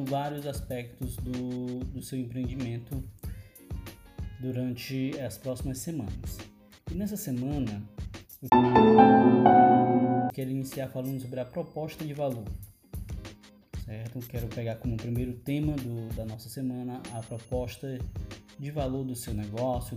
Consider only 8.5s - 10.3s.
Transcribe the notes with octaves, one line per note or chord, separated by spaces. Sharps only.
B2 A5
A3 A5
C4 G5
B2
C4 F#5
B2
B2